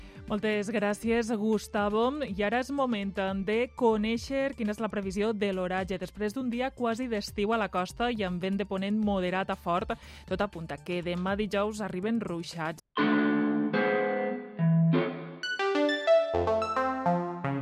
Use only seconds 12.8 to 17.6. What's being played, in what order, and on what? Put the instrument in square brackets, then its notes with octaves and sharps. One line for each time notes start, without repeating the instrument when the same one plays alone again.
[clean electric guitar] D#2 A3 D4 A4 C6
G#3 B3 G#4 C5
E3
C4 F4 A4 C#5
[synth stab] F#6
G4
D4
A6
E5
F2
A3
E6
C4
F3
C#3